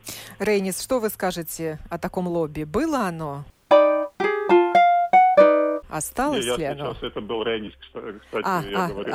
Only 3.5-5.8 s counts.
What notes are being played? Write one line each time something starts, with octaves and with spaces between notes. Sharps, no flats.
D#4 D5 G5 B5
G4 G#4
F4 A5
F5
F#5
D#4 B4 D5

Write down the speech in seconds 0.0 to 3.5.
Рейнис, что вы скажете о таком лобби? Было оно?